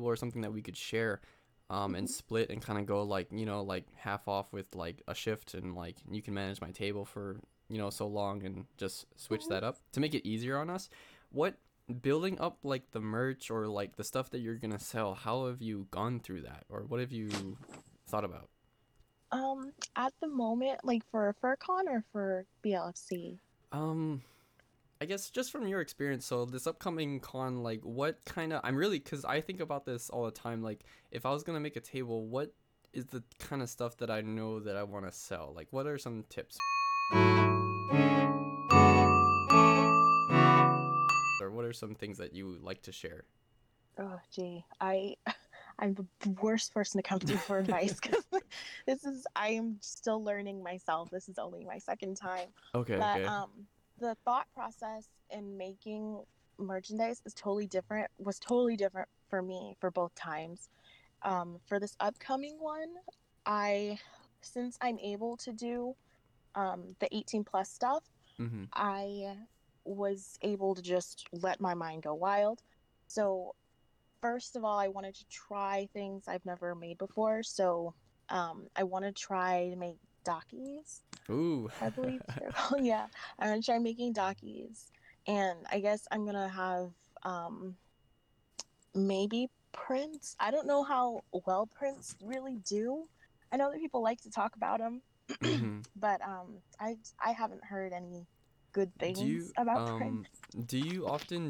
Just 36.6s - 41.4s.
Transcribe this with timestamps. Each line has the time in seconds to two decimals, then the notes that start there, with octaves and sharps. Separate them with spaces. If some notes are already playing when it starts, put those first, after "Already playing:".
Already playing: C#6
37.10 G#2 F#3 A3 E4
37.91 D3 G#3 C#4
38.70 F#2 D3 G#3 B3 F#4 D6
39.50 E3 A3 C#4 D6
40.30 C#3 E3 B3 F#4
41.09 D6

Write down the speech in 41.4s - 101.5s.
or what are some things that you like to share? Oh, gee, I, I'm the worst person to come to for advice because this is I am still learning myself. This is only my second time, Okay, but okay. um, the thought process in making merchandise is totally different. Was totally different for me for both times. Um, for this upcoming one, I, since I'm able to do, um, the 18 plus stuff, mm-hmm. I was able to just let my mind go wild. So, first of all, I wanted to try things I've never made before. So, um, I want to try to make dakis, Ooh. I believe. Yeah, I'm going to try making dakis. And I guess I'm going to have um, maybe prints. I don't know how well prints really do. I know that people like to talk about them, Mhm. but um, I, I haven't heard any good things Do you about um prints. do you often